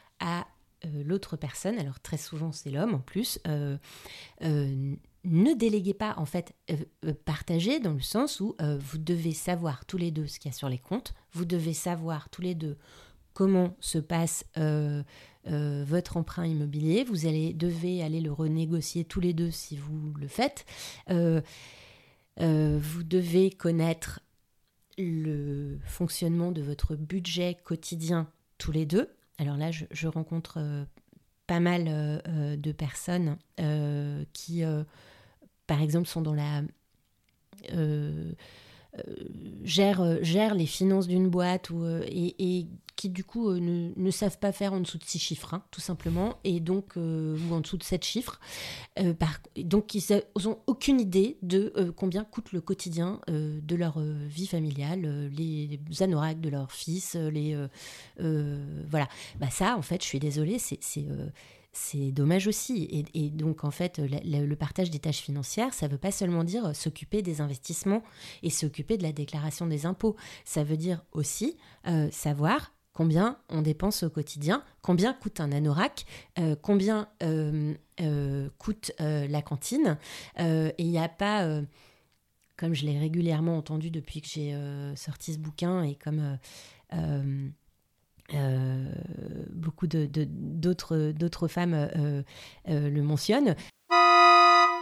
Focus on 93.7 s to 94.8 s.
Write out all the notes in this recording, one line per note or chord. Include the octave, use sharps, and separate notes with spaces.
F4 B5 D#6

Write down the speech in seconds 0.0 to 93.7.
à euh, l'autre personne. Alors très souvent c'est l'homme en plus. Euh, ne déléguez pas en fait partager dans le sens où vous devez savoir tous les deux ce qu'il y a sur les comptes. Vous devez savoir tous les deux comment se passe votre emprunt immobilier. Vous allez devez aller le renégocier tous les deux si vous le faites. Vous devez connaître le fonctionnement de votre budget quotidien tous les deux. Alors là, je, rencontre euh, pas mal euh, de personnes qui, par exemple, sont dans la euh, gèrent, euh, gèrent les finances d'une boîte ou, euh, et, qui du coup ne, ne, savent pas faire en dessous de six chiffres, hein, tout simplement, et donc ou en dessous de sept chiffres. par, donc ils n'ont aucune idée de combien coûte le quotidien de leur vie familiale, les, anoraks de leur fils, les voilà. Bah ça, en fait, je suis désolée, c'est c'est dommage aussi. Et, donc, en fait, le, partage des tâches financières, ça ne veut pas seulement dire s'occuper des investissements et s'occuper de la déclaration des impôts. Ça veut dire aussi euh, savoir combien on dépense au quotidien, combien coûte un anorak, euh, combien euh, coûte la cantine. et il n'y a pas comme je l'ai régulièrement entendu depuis que j'ai sorti ce bouquin et comme euh, beaucoup d'autres d'autres femmes euh, euh, le mentionnent.